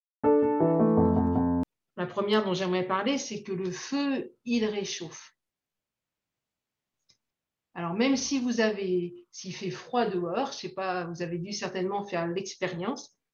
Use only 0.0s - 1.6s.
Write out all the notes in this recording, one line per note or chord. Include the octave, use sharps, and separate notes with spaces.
D4 A4
D4
E3
A3
F2
F2
F2